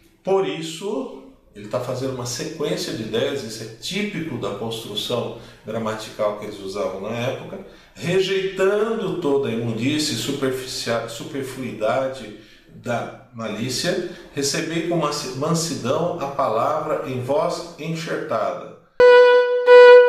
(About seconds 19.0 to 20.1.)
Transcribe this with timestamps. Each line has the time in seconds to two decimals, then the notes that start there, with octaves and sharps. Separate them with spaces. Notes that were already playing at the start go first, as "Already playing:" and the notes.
Already playing: B4
19.68 B4